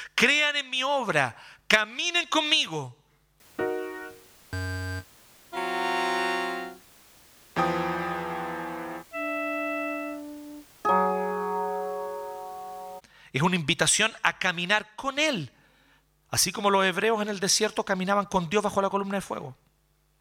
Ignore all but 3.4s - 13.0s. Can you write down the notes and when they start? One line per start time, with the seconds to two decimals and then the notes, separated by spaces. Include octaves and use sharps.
3.58 D#4 F#4 A#4
4.53 F#2 G6
5.54 F#3 C4 F4 F#4 A#5
7.56 E2 E3 F3 G5 D#6
9.12 D4 E5
10.85 F#3 G#4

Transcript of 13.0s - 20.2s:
Es una invitación a caminar con Él, así como los hebreos en el desierto caminaban con Dios bajo la columna de fuego.